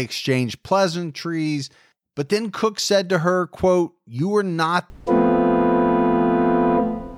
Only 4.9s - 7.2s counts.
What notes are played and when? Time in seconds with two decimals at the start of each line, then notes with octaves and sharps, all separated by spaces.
5.08 F3 A3 B3 C4 F4 B4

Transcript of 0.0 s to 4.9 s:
exchanged pleasantries, but then Cook said to her, quote, "You are not